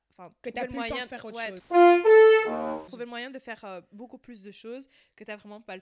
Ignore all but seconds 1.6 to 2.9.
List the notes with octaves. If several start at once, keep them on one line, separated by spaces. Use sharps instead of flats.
F4
A4
D#2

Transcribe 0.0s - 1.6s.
enfin, Que trouver t'as plus le temps de moyen faire autre ouais, chose.